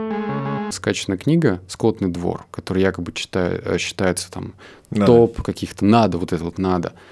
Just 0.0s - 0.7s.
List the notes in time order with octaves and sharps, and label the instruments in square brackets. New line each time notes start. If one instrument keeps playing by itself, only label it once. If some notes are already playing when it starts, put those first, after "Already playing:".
Already playing: [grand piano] A3
[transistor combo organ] G#3
C#3
G#3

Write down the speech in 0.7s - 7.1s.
скачана книга «Скотный двор», которая якобы читаю, э, считается там надо. топ каких-то «надо», вот это вот «надо».